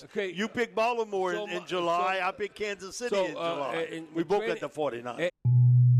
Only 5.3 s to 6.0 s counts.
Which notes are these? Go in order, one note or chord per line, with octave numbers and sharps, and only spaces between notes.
B2